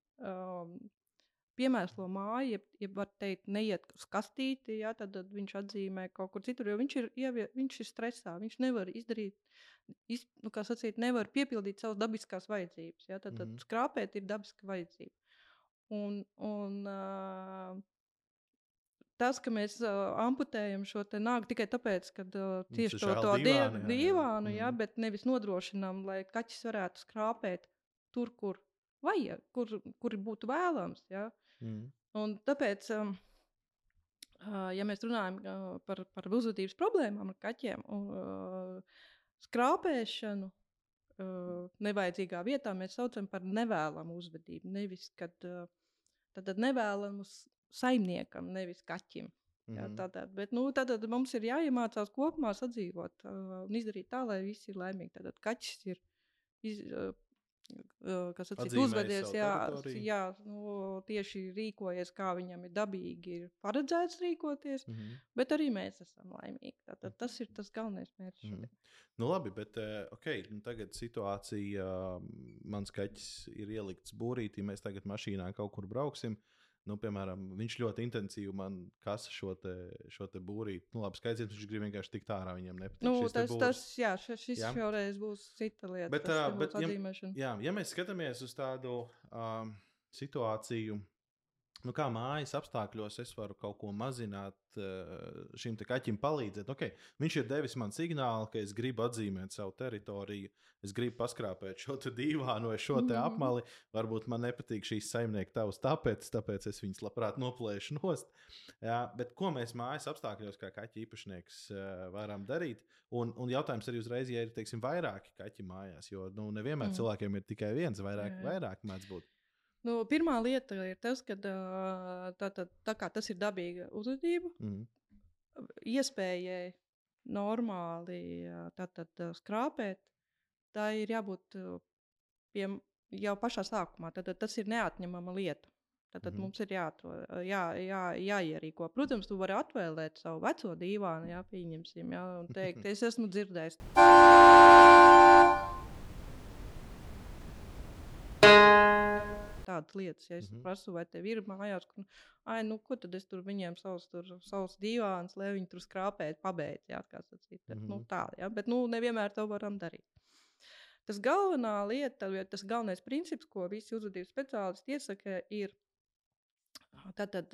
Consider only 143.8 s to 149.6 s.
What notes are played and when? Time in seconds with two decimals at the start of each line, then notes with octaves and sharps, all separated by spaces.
143.97 D4 F4 G5
148.43 G#3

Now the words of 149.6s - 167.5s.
tādas lietas, ja es mm prasu, vai tev ir mājās, ka, ai, nu, ko tad es tur viņiem savus, tur, savus dīvānus, lai viņi tur skrāpētu, pabeidz, jā, kā sacīt. Mm nu, tā, jā, bet, nu, nevienmēr to varam darīt. Tas galvenā lieta, tas galvenais princips, ko visi uzvedības speciālisti iesaka, ir tātad.